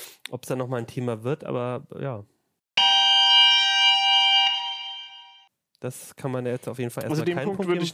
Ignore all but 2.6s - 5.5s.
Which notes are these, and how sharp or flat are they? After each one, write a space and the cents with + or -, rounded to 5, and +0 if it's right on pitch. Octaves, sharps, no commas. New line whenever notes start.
G5 +0 A#5 +40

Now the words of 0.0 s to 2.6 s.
ob es da nochmal ein Thema wird, aber ja,